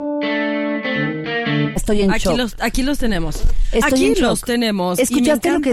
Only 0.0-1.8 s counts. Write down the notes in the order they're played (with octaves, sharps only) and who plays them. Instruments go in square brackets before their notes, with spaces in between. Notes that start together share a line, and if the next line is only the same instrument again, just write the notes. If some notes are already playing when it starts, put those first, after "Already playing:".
Already playing: [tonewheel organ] D4
[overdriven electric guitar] A3
[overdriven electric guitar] A3 [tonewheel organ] C4
[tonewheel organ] D3
D#3
[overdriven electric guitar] A#3
[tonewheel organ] D3 [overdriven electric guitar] A3